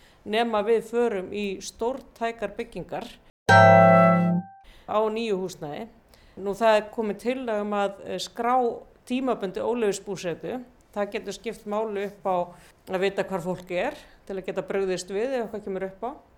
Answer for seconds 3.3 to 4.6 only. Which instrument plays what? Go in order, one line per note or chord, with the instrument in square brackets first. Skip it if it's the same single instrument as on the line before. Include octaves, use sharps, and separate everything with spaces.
[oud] G#2 F3 A#4 [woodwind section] C5 C#5 E5 [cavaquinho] G5